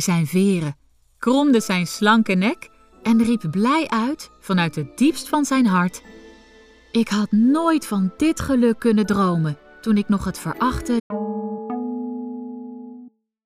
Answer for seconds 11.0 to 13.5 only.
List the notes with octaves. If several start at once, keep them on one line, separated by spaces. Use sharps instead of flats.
G#3 A3 A4 G#5
B3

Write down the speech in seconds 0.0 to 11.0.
zijn veren, kromde zijn slanke nek en riep blij uit vanuit het diepst van zijn hart: Ik had nooit van dit geluk kunnen dromen toen ik nog het verachte